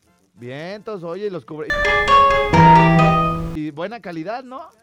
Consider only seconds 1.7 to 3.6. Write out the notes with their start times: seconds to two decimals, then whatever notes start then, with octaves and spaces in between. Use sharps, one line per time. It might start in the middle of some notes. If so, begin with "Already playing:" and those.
Already playing: D5
1.85 G#4
2.08 C#5
2.30 G#4
2.53 E3 A#4
2.75 G4
2.99 D#5